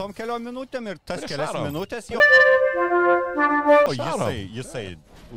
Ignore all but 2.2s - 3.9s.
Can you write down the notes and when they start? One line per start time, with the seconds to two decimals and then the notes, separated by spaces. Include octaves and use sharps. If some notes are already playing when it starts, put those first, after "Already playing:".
Already playing: D5
2.29 C5
2.43 C5
2.59 C5
2.74 F4
2.88 F4
3.04 C5
3.18 C5
3.33 D4
3.48 D4
3.64 D4 D5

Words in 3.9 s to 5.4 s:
Šaro. jisai, jisai